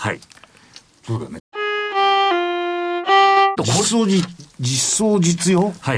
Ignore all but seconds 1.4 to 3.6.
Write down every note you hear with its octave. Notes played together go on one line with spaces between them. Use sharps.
G#4
G4
F4
G4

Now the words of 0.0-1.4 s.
はい。そうだね。